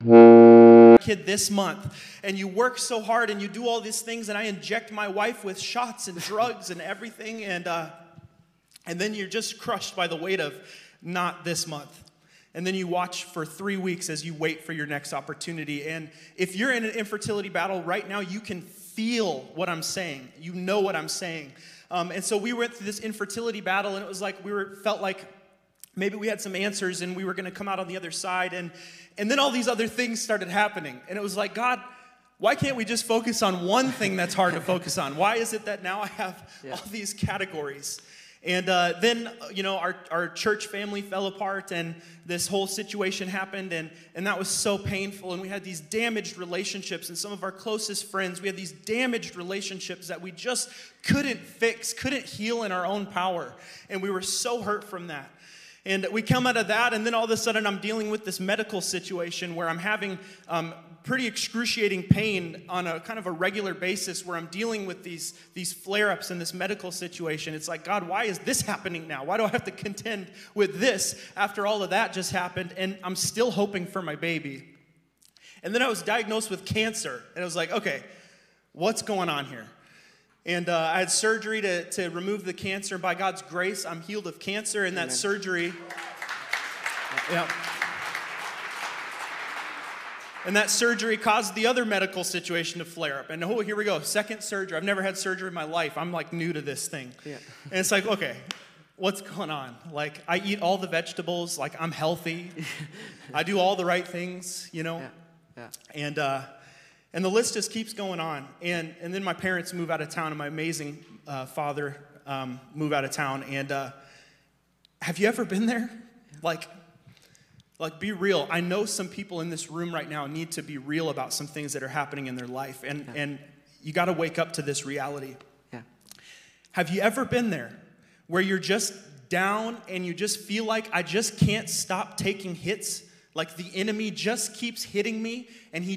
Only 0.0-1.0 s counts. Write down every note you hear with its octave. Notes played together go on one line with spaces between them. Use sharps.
A#2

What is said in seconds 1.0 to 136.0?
kid this month. And you work so hard and you do all these things, and I inject my wife with shots and drugs and everything. And, uh, and then you're just crushed by the weight of not this month and then you watch for three weeks as you wait for your next opportunity. And if you're in an infertility battle right now, you can feel what I'm saying. You know what I'm saying. Um, and so we went through this infertility battle, and it was like we were felt like maybe we had some answers and we were going to come out on the other side. And and then all these other things started happening, and it was like God. Why can't we just focus on one thing that's hard to focus on? Why is it that now I have yeah. all these categories? And uh, then, you know, our, our church family fell apart and this whole situation happened, and, and that was so painful. And we had these damaged relationships, and some of our closest friends, we had these damaged relationships that we just couldn't fix, couldn't heal in our own power. And we were so hurt from that. And we come out of that, and then all of a sudden, I'm dealing with this medical situation where I'm having um, pretty excruciating pain on a kind of a regular basis where I'm dealing with these, these flare ups in this medical situation. It's like, God, why is this happening now? Why do I have to contend with this after all of that just happened? And I'm still hoping for my baby. And then I was diagnosed with cancer, and I was like, okay, what's going on here? And uh, I had surgery to, to remove the cancer. By God's grace, I'm healed of cancer. And that surgery, yeah. And that surgery caused the other medical situation to flare up. And oh, here we go, second surgery. I've never had surgery in my life. I'm like new to this thing. Yeah. And it's like, okay, what's going on? Like, I eat all the vegetables, like, I'm healthy. I do all the right things, you know? Yeah. yeah. And, uh, and the list just keeps going on. And, and then my parents move out of town, and my amazing uh, father um, move out of town. And uh, have you ever been there? Like, like, be real. I know some people in this room right now need to be real about some things that are happening in their life. And, yeah. and you got to wake up to this reality. Yeah. Have you ever been there where you're just down and you just feel like I just can't stop taking hits like the enemy just keeps hitting me and he